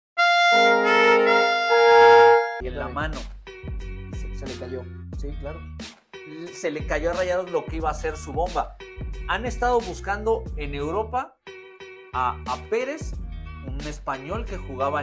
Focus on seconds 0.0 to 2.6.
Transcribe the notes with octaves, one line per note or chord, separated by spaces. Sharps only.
F5
G#3 C4 A#4
A4
F5
A#4 G#5